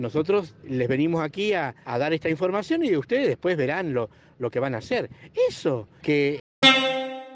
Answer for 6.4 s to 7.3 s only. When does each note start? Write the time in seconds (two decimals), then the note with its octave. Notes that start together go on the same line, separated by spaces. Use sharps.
6.63 C4